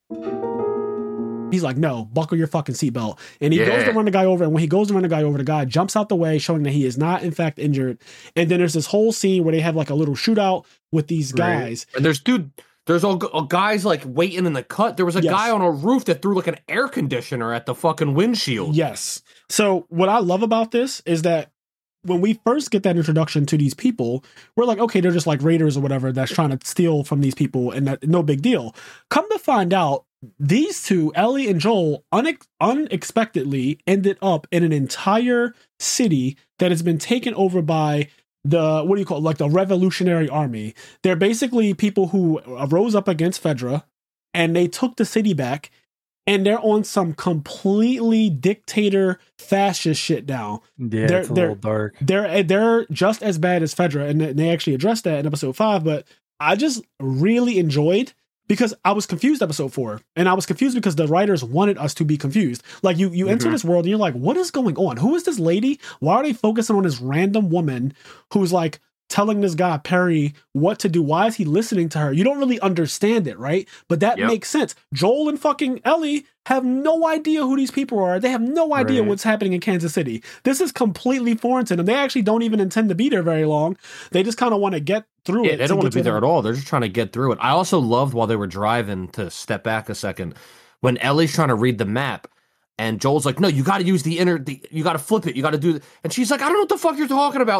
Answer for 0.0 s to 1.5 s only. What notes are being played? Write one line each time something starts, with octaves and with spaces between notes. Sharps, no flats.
A#3 E4
G4
A#2
A#4
A#2
G#4
A#2
A#2
A#2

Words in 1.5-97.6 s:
He's like no buckle your fucking seatbelt. And he yeah. goes to run the guy over. And when he goes to run the guy over the guy jumps out the way showing that he is not in fact injured. And then there's this whole scene where they have like a little shootout with these guys. Right. and there's dude there's all, all, uh, guys like waiting in the cut. There was a yes. guy on a roof that threw like an air conditioner at the fucking windshield. Yes. So what I love about this is that when we first get that introduction to these people, we're like, okay, they're just like raiders or whatever that's trying to steal from these people, and that, no big deal. Come to find out, these two, Ellie and Joel, unex- unexpectedly ended up in an entire city that has been taken over by the what do you call it? like the revolutionary army they're basically people who rose up against fedra and they took the city back and they're on some completely dictator fascist shit now. Yeah, they're, it's a they're, little dark. They're they're just as bad as Fedra, and they actually addressed that in episode five. But I just really enjoyed because I was confused episode four, and I was confused because the writers wanted us to be confused. Like you, you mm-hmm. enter this world and you're like, what is going on? Who is this lady? Why are they focusing on this random woman who's like telling this guy Perry what to do? Why is he listening to her? You don't really understand it, right? But that yep. makes sense. Joel and fucking Ellie have no idea who these people are. They have no idea right. what's happening in Kansas City. This is completely foreign to them. They actually don't even intend to be there very long. They just kind of want to get through yeah, it. They don't want to be there at all. They're just trying to get through it. I also loved while they were driving to step back a second when Ellie's trying to read the map. And Joel's like, no, you got to use the inner, the, you got to flip it. You got to do it. And she's like, I don't know what the fuck you're talking about.